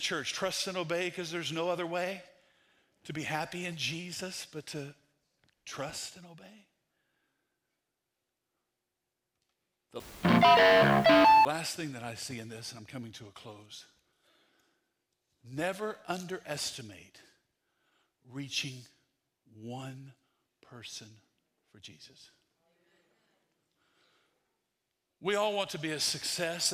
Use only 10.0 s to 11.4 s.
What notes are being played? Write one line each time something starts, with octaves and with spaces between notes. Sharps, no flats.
F2 A#2
F5 B5
A#4 E5
C#2
D4 E5
A5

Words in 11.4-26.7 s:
last thing that I see in this, and I'm coming to a close Never underestimate reaching one person for Jesus. We all want to be a success